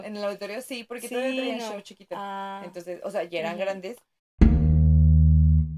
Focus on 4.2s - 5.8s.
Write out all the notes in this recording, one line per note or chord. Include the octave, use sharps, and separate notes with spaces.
D#2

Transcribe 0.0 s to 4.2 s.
En el auditorio sí, porque Sí, todavía traían no. show chiquito. Ah, Entonces, o sea, ya eran grandes,